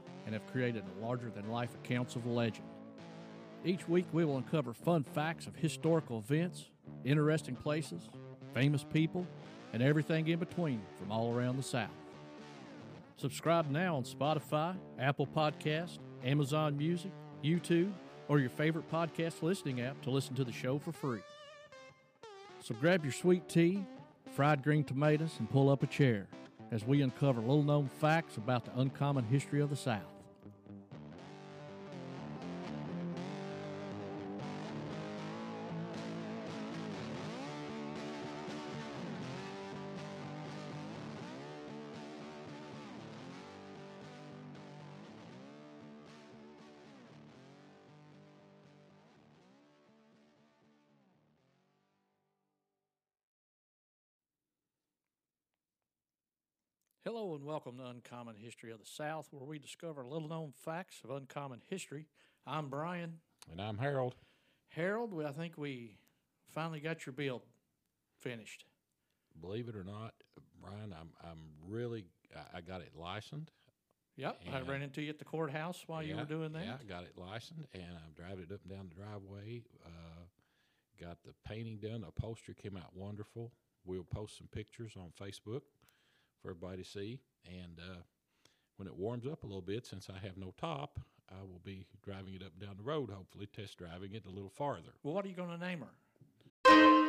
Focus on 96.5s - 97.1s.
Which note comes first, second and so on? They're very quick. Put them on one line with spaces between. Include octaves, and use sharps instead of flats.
C5 D#4 A3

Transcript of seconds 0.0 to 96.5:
and have created larger than life accounts of legend. Each week, we will uncover fun facts of historical events, interesting places, famous people, and everything in between from all around the South. Subscribe now on Spotify, Apple Podcast, Amazon Music, YouTube, or your favorite podcast listening app to listen to the show for free. So grab your sweet tea, fried green tomatoes, and pull up a chair as we uncover little known facts about the uncommon history of the South. Hello and welcome to Uncommon History of the South, where we discover little known facts of uncommon history. I'm Brian. And I'm Harold. Harold, I think we finally got your build finished. Believe it or not, Brian, I'm I'm really I, I got it licensed. Yep, I ran into you at the courthouse while you were doing that. Yeah, I got it licensed, and I'm driving it up and down the driveway. Uh, got the painting done. The upholstery came out wonderful. We'll post some pictures on Facebook for everybody to see. And uh, when it warms up a little bit, since I have no top, I will be driving it up down the road. Hopefully, test driving it a little farther. Well, what are you going to name her?